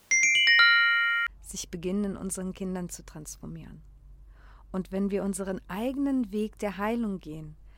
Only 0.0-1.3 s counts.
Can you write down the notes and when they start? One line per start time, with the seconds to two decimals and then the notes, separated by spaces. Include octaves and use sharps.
0.11 C7
0.23 D7
0.35 F#7
0.47 A#6
0.59 F6